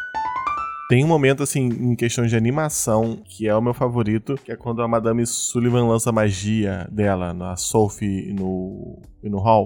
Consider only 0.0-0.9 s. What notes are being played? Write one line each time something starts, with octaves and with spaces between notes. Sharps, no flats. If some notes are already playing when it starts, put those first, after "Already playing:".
Already playing: F#6
A5
B5
C6
D6
E6